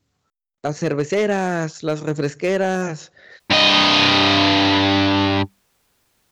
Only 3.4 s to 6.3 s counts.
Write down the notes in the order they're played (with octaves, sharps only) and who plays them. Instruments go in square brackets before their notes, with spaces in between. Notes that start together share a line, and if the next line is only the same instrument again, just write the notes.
[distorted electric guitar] G2 D#5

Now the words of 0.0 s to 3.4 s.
las cerveceras, las refresqueras,